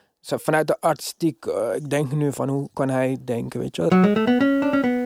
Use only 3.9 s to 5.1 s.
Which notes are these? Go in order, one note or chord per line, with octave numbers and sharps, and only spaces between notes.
F#3
G#3
A3
B3
C#4
D4
C#4
B3